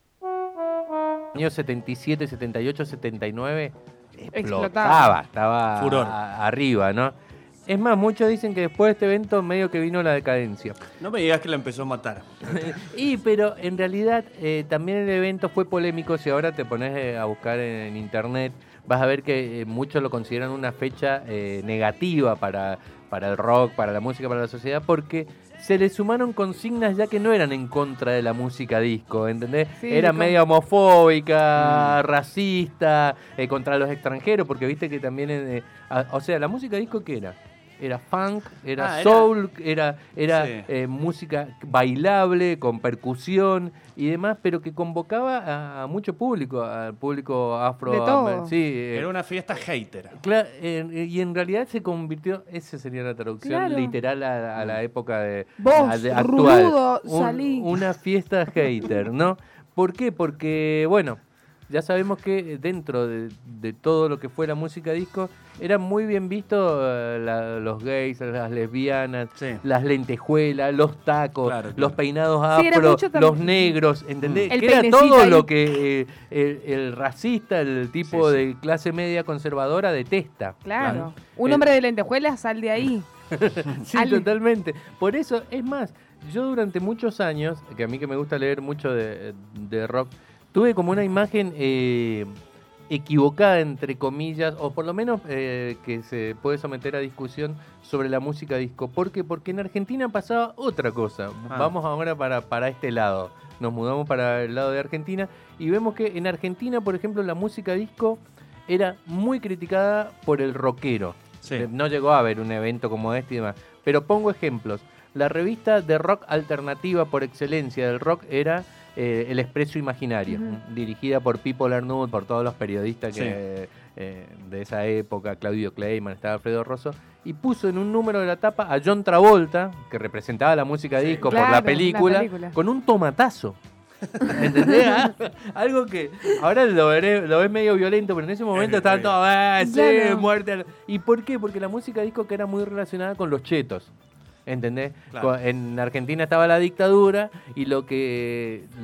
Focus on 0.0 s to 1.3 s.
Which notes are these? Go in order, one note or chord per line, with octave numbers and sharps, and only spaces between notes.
F#4
E4
D#4